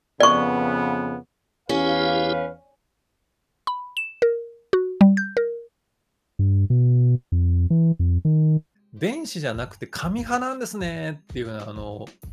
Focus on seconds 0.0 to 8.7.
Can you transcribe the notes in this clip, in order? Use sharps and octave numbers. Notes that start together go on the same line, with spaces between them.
F2 C#3 B3 D5 C#6
E2 C#4 E4 G4 B4 F5
B5
E7
A#4
F#4
G3
G6
A#4
G2
B2
F2
E3
F2
D#3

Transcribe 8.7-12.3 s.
電子じゃなくて紙派なんですねっていうような、あの、